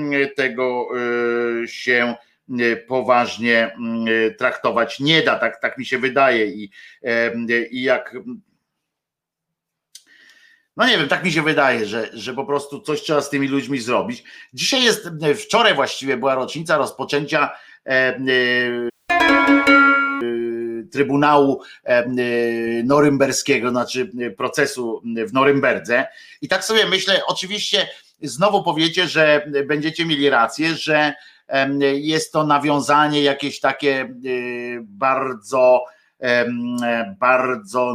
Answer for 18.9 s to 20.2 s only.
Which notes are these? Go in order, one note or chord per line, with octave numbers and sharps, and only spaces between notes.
F4
E4
C#4
C#4
C#4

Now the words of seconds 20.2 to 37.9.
Trybunału e, Norymberskiego, znaczy procesu w Norymberdze. I tak sobie myślę, oczywiście znowu powiecie, że będziecie mieli rację, że jest to nawiązanie jakieś takie y, bardzo, bardzo